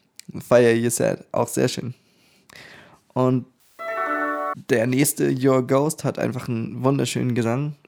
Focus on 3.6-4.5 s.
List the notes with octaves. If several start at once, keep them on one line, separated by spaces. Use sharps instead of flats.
E5
A4
F#4
D4